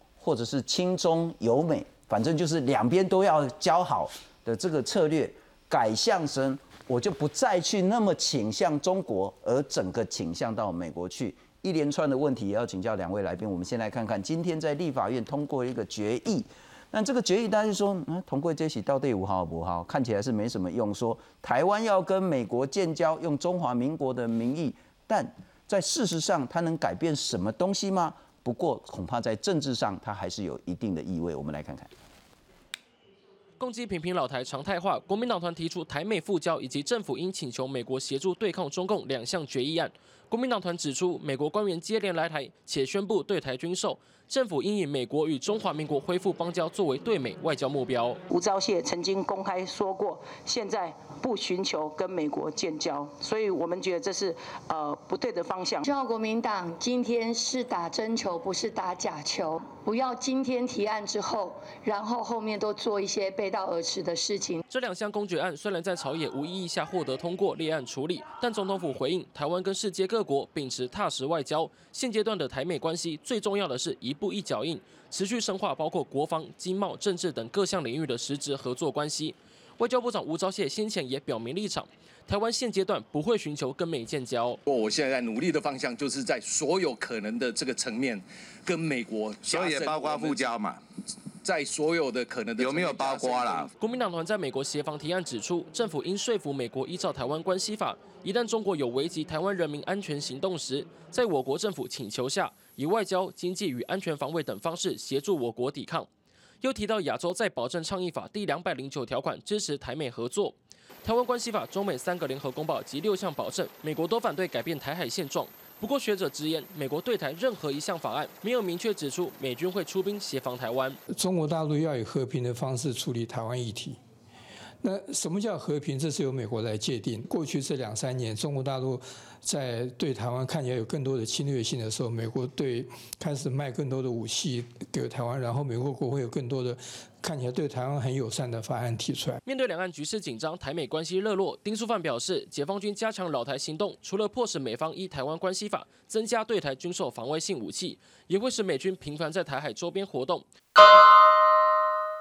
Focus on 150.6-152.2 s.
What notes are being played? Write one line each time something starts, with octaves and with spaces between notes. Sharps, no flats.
D#5 C6 D#6 E6 F#6